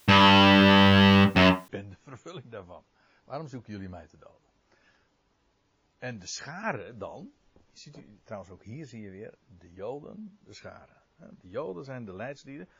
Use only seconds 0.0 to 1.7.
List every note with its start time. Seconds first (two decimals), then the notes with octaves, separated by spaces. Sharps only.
0.09 G2
1.36 F#2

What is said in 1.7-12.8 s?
ben de vervulling daarvan. Waarom zoeken jullie mij te doden? En de scharen dan, Ziet u, trouwens ook hier zie je weer de Joden, de scharen. De Joden zijn de leidslieden,